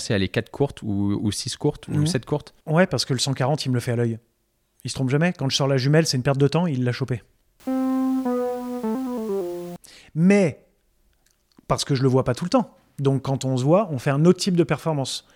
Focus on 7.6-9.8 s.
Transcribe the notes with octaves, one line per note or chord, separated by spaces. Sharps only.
C4
B3
A3
C4
B3
A3
G3
F3